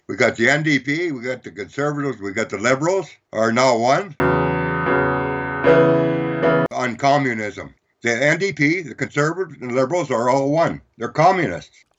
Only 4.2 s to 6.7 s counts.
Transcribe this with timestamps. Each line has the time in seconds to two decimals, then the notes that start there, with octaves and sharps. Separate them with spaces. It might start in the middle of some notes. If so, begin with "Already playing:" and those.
Already playing: E2 C#3 F#3
4.86 E2 C#3 F#3
5.64 C#3 E3 B3 E4
6.42 C#3 E3 B3 E4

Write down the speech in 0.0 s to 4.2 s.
We got the NDP, we got the Conservatives, we got the Liberals are now one